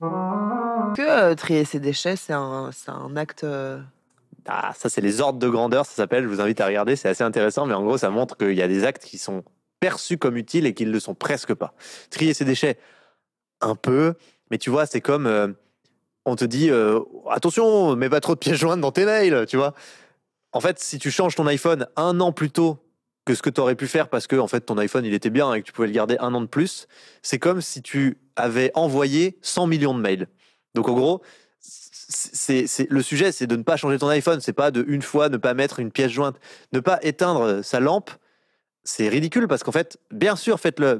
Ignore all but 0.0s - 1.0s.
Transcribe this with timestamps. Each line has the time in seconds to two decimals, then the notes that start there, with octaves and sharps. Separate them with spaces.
0.02 E3
0.09 F#3
0.32 G#3
0.50 B3
0.56 A#3
0.79 G#3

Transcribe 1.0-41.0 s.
que euh, trier ses déchets, c'est un, un acte. euh, Ah, ça, c'est les ordres de grandeur, ça s'appelle. Je vous invite à regarder, c'est assez intéressant. Mais en gros, ça montre qu'il y a des actes qui sont perçus comme utiles et qui ne le sont presque pas. Trier ses déchets, un peu. Mais tu vois, c'est comme. euh, on te dit, euh, attention, mets pas trop de pièces jointes dans tes mails, tu vois. En fait, si tu changes ton iPhone un an plus tôt que ce que tu aurais pu faire parce que en fait ton iPhone il était bien et que tu pouvais le garder un an de plus, c'est comme si tu avais envoyé 100 millions de mails. Donc en gros, c'est c'est- le sujet, c'est de ne pas changer ton iPhone. C'est pas de une fois ne pas mettre une pièce jointe, ne pas éteindre sa lampe. C'est ridicule parce qu'en fait, bien sûr, faites-le.